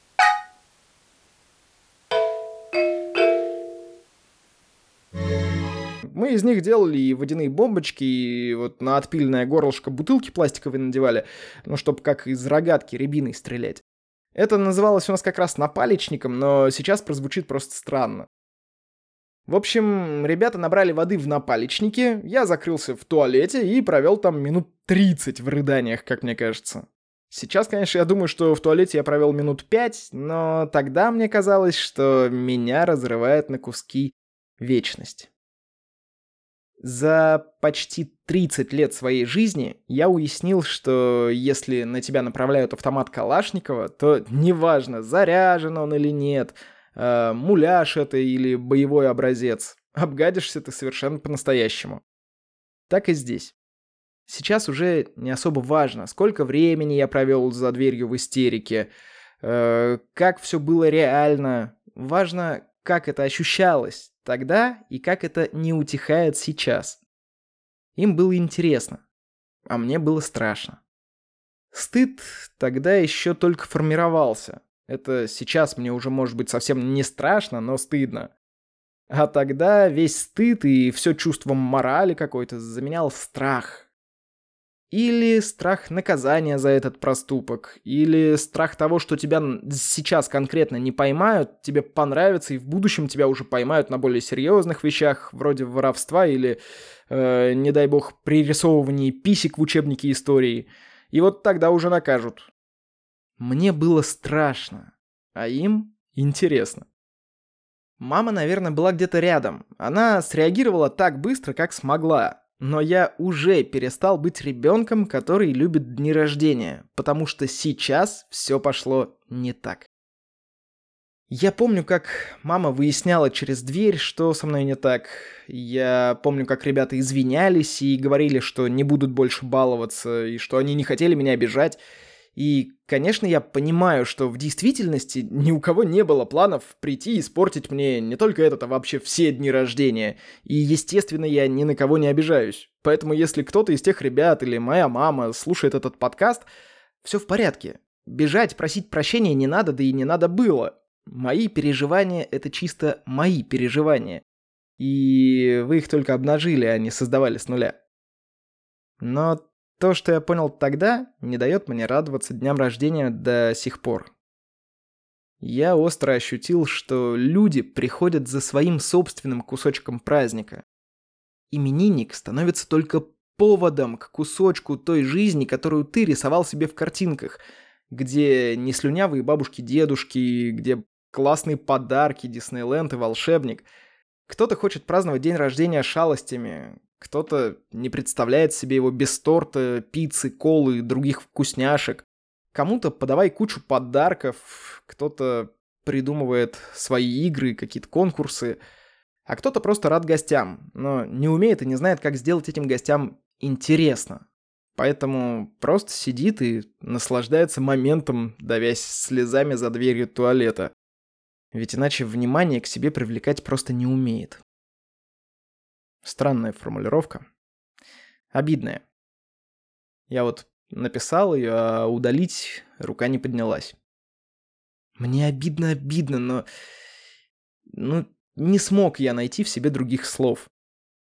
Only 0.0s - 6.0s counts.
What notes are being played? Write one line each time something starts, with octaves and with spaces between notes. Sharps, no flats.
F#5 G#5 D#6 F#6 A#6
A4 B4 E5 F5 B5
F4 D#5 F5
F4 G4 A4 A#4 E5 F5
F#2 E3 A4 C#5 C6 A#6
G#5 B5 D#6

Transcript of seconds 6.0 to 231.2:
Мы из них делали и водяные бомбочки, и вот на отпильное горлышко бутылки пластиковые надевали, ну, чтобы как из рогатки рябиной стрелять. Это называлось у нас как раз напалечником, но сейчас прозвучит просто странно. В общем, ребята набрали воды в напалечнике, я закрылся в туалете и провел там минут 30 в рыданиях, как мне кажется. Сейчас, конечно, я думаю, что в туалете я провел минут пять, но тогда мне казалось, что меня разрывает на куски вечность. За почти 30 лет своей жизни я уяснил, что если на тебя направляют автомат Калашникова, то неважно, заряжен он или нет, э, муляж это или боевой образец, обгадишься ты совершенно по-настоящему. Так и здесь. Сейчас уже не особо важно, сколько времени я провел за дверью в истерике, э, как все было реально. Важно, как это ощущалось тогда и как это не утихает сейчас. Им было интересно, а мне было страшно. Стыд тогда еще только формировался. Это сейчас мне уже может быть совсем не страшно, но стыдно. А тогда весь стыд и все чувство морали какой-то заменял страх. Или страх наказания за этот проступок, или страх того, что тебя сейчас конкретно не поймают, тебе понравится, и в будущем тебя уже поймают на более серьезных вещах, вроде воровства или, э, не дай бог, пририсовывания писек в учебнике истории. И вот тогда уже накажут. Мне было страшно, а им интересно. Мама, наверное, была где-то рядом. Она среагировала так быстро, как смогла. Но я уже перестал быть ребенком, который любит дни рождения, потому что сейчас все пошло не так. Я помню, как мама выясняла через дверь, что со мной не так. Я помню, как ребята извинялись и говорили, что не будут больше баловаться, и что они не хотели меня обижать. И, конечно, я понимаю, что в действительности ни у кого не было планов прийти и испортить мне не только этот, а вообще все дни рождения. И, естественно, я ни на кого не обижаюсь. Поэтому, если кто-то из тех ребят или моя мама слушает этот подкаст, все в порядке. Бежать, просить прощения не надо, да и не надо было. Мои переживания— это чисто мои переживания. И вы их только обнажили, а не создавали с нуля. Но то, что я понял тогда, не дает мне радоваться дням рождения до сих пор. Я остро ощутил, что люди приходят за своим собственным кусочком праздника. Именинник становится только поводом к кусочку той жизни, которую ты рисовал себе в картинках, где не слюнявые бабушки-дедушки, где классные подарки, Диснейленд и волшебник. Кто-то хочет праздновать день рождения шалостями, кто-то не представляет себе его без торта, пиццы, колы и других вкусняшек. Кому-то подавай кучу подарков, кто-то придумывает свои игры, какие-то конкурсы, а кто-то просто рад гостям, но не умеет и не знает, как сделать этим гостям интересно. Поэтому просто сидит и наслаждается моментом, давясь слезами за дверью туалета. Ведь иначе внимание к себе привлекать просто не умеет. Странная формулировка. Обидная. Я вот написал ее, а удалить рука не поднялась. Мне обидно-обидно, но... Ну, не смог я найти в себе других слов.